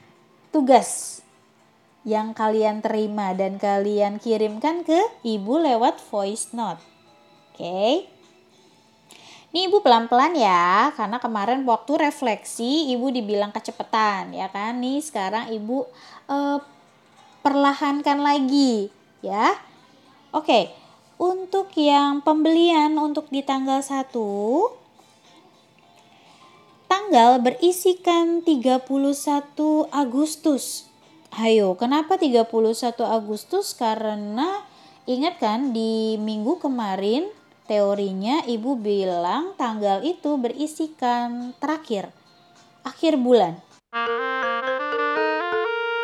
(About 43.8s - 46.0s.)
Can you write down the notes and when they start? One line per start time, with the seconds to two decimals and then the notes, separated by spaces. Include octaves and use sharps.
43.94 A#3
44.07 A#3 A#4
44.19 C4
44.43 A#3 C5
44.62 C4
44.67 C5
44.79 D4
44.92 A#4
44.98 D4
45.15 D#4 A4
45.41 F4
45.52 A4
45.65 A#4